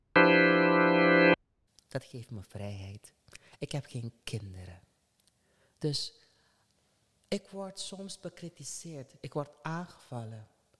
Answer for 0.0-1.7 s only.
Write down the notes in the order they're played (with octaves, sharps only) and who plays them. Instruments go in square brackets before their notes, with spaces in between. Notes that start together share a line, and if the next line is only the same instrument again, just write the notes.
[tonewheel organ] F3 D4 E4 G4 B4 C5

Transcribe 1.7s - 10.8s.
Dat geeft me vrijheid. Ik heb geen kinderen. Dus ik word soms bekritiseerd, ik word aangevallen.